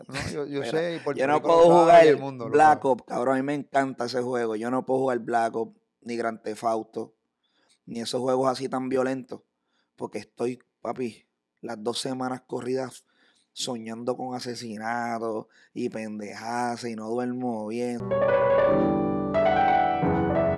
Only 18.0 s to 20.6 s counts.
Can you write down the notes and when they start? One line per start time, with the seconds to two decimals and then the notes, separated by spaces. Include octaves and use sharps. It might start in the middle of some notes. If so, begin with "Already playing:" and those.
Already playing: B2 G3
18.11 C#5
18.22 D5
18.28 B4
18.33 C#5
18.41 B4
18.50 C#5
18.58 D5
18.67 E2 D3 G3 B3
19.34 E5
19.45 F#5
19.56 G5
19.68 F#5
20.02 F#1 E2 C#3
20.30 D5
20.35 E5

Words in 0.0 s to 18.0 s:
yo Mira, sé, Yo no puedo jugar el mundo Black. Ops, cabrón. A mí me encanta ese juego. Yo no puedo jugar Black Ops, ni Grand Theft Auto, ni esos juegos así tan violentos. Porque estoy, papi, las dos semanas corridas soñando con asesinatos y pendejadas y no duermo bien.